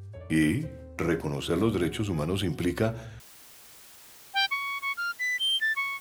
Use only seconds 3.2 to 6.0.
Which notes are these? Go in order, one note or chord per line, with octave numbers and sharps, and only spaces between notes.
G5
C#6
C#6
F6
B6
G7
A6
C#6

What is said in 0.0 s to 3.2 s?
Y reconocer los derechos humanos implica